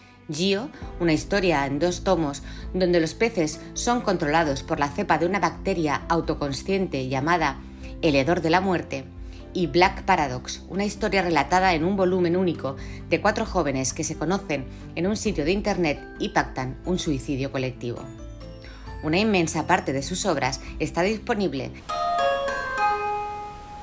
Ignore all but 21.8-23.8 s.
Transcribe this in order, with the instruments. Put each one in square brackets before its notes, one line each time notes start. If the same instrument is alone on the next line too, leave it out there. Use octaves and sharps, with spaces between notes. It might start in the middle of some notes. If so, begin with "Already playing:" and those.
[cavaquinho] D#5 F5
C#5
C5
G#4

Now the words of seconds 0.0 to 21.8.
Gio, una historia en dos tomos donde los peces son controlados por la cepa de una bacteria autoconsciente llamada el hedor de la muerte, y Black Paradox, una historia relatada en un volumen único de cuatro jóvenes que se conocen en un sitio de Internet y pactan un suicidio colectivo. Una inmensa parte de sus obras está disponible